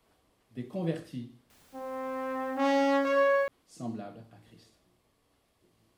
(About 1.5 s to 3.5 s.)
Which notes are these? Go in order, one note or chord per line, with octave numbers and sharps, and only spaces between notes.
C4
C#4
C#5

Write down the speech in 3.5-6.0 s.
semblables à Christ.